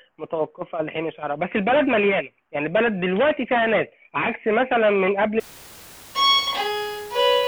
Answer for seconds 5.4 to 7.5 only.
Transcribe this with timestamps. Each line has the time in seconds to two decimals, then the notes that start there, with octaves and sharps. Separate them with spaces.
6.15 C#6
6.55 G#4
7.11 B4 C#5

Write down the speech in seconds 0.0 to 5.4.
متوقفة لحين إشعارها بس البلد مليانة يعني البلد دلوقتي فيها ناس عكس مثلا من قبل